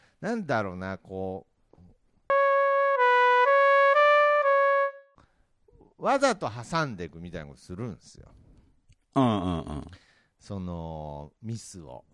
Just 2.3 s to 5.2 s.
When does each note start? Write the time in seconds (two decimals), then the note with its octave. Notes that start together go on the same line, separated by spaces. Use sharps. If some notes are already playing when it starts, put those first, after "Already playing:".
Already playing: C#5
2.97 B4
3.46 C#5
3.95 D5
4.44 C#5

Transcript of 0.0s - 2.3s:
なんだろうな、こ